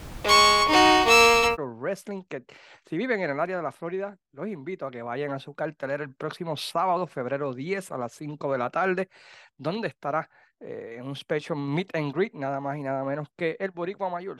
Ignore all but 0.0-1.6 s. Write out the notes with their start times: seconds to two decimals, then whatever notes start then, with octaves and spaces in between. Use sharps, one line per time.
0.24 G#3 C#6
0.68 D#4 F#4
1.05 A#3 E6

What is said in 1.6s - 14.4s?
Wrestling, que si viven en el área de la Florida, los invito a que vayan a su cartelera el próximo sábado, febrero 10 a las 5 de la tarde, donde estará eh, un special meet and greet, nada más y nada menos que el boricua mayor,